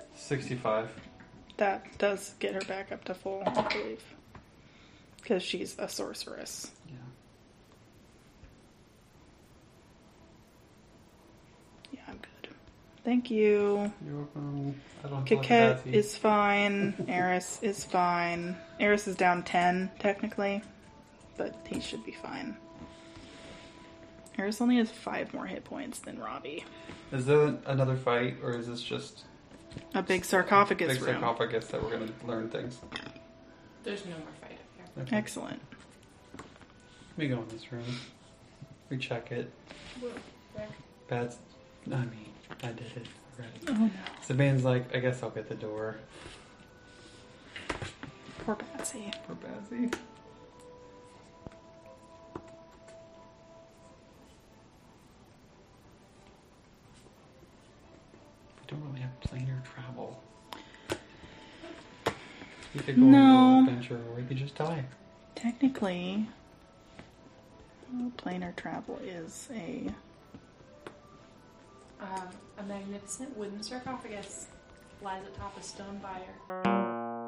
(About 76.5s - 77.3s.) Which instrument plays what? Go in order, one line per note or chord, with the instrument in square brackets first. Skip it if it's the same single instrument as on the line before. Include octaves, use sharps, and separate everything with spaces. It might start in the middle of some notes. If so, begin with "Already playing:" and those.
Already playing: [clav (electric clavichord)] F#3
[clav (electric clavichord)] A#2 [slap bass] G3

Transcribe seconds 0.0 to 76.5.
Sixty-five. that does get her back up to full, I believe, because she's a sorceress. Yeah. Yeah, I'm good. Thank you. You're welcome. I don't feel like a Kaket Badzi. is fine. Eris is fine. Eris is down 10, technically, but he should be fine. Eris only has five more hit points than Robbie. Is there another fight, or is this just A big sarcophagus big room. sarcophagus that we're gonna learn things? There's no more fight up here. Okay. Excellent. Let me go in this room. Recheck it. Bad. I mean, I did it already. Oh no. Sabine's like, I guess I'll get the door Poor Badzi. Poor Badzi. Don't really have planar travel. We could go No. on a little adventure, or we could just die. Technically, well, planar travel is a. Um, a magnificent wooden sarcophagus. lies atop a stone bier